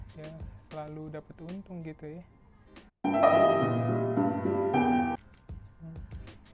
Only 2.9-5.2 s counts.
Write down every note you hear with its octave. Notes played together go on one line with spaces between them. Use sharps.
G2 G5
E5
D#5
E3 G3 E5
A#2
G3
G2
G3
E2 G5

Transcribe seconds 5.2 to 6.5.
Hmm.